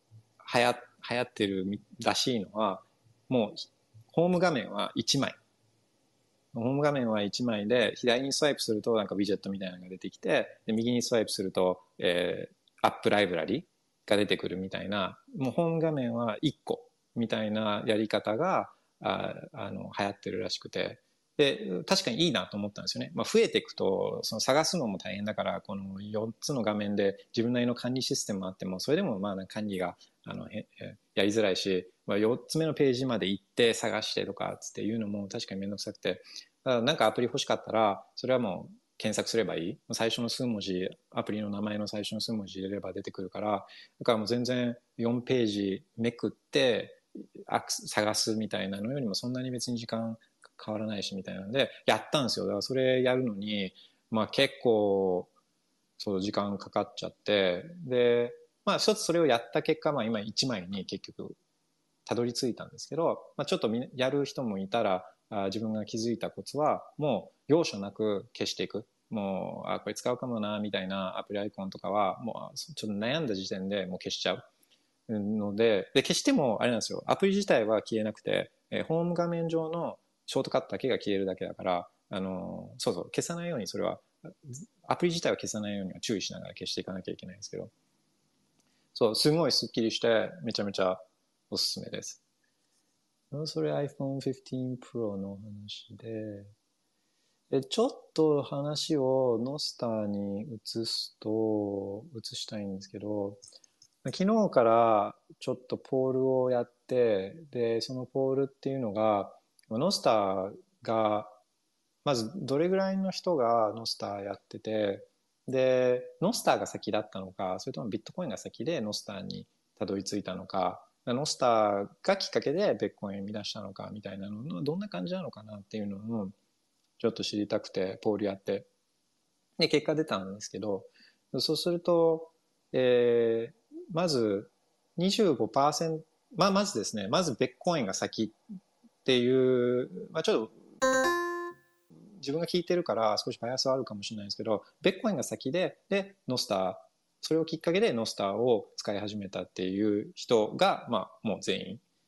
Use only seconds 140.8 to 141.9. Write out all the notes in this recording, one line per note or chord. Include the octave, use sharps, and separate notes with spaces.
C4
C4
F4